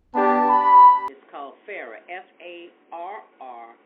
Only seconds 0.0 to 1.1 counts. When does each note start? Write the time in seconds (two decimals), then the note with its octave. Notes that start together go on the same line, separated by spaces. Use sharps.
0.14 B3 D4 G4 A5
0.50 B5